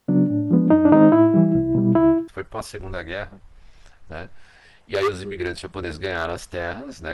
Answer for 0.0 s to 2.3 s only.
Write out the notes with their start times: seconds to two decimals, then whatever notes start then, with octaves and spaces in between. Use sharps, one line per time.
0.08 C#3 F#3 B3 D4
0.30 A2
0.51 F3 G#3 B3
0.70 F#2 D#4
0.85 D4
0.91 D#3 G#3 C4 D#4
1.12 A2 E4
1.34 E3 G3
1.55 C2
1.75 B2 G3
1.95 C#2 E4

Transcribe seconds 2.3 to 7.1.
Foi para a Segunda Guerra, né? E aí os imigrantes japoneses ganharam as terras, né?